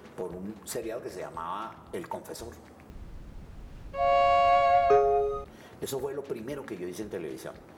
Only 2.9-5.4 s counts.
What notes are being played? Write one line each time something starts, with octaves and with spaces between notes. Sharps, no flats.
C#5 F5
G#4 D#6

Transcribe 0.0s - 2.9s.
por un seriado que se llamaba El Confesor.